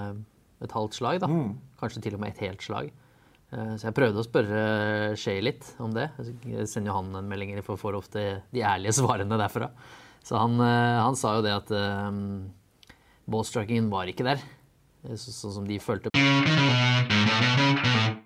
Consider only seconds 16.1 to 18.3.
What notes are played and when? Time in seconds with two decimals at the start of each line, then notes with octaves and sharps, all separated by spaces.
16.15 C#3
16.46 D#3
16.57 C#3
16.68 B2
17.10 G#2
17.26 A2
17.41 B2
17.57 C#3
17.84 B2
17.94 A2